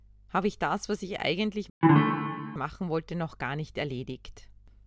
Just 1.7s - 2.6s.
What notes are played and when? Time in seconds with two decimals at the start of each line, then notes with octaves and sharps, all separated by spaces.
1.83 E3
1.89 D3
1.96 A3